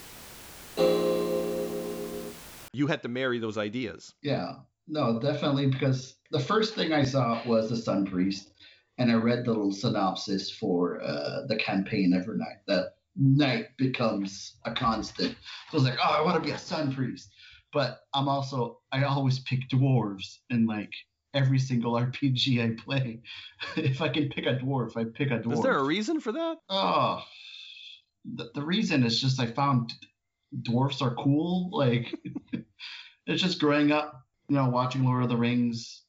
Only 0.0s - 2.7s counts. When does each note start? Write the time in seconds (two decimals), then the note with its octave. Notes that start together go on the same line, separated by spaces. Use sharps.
0.78 A#1 G#2 C4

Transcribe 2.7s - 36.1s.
You had to marry those ideas. Yeah, no, definitely because the first thing I saw was the Sun Priest, and I read the little synopsis for uh, the campaign Evernight. That night becomes a constant. So I was like, oh, I want to be a Sun Priest, but I'm also I always pick dwarves in like every single RPG I play. if I can pick a dwarf, I pick a dwarf. Is there a reason for that? Oh, the, the reason is just I found dwarfs are cool. Like it's just growing up, you know, watching Lord of the Rings.